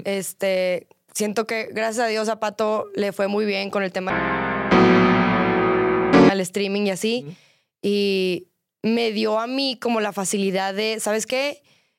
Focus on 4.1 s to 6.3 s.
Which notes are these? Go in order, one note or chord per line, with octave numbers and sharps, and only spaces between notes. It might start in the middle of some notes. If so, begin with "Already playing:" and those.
Already playing: C2 C3 F3 G#3
A#1 A2 F#3 B3
D3 F#3 A#3 C#4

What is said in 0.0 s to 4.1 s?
Este, siento que gracias a Dios a Pato le fue muy bien con el tema